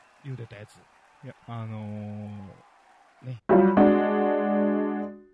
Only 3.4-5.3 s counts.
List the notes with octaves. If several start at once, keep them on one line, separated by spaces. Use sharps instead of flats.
F#3 G3 F4
G#3 D4 F#4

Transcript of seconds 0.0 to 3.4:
言うてたやつ。いや、あのー、ね。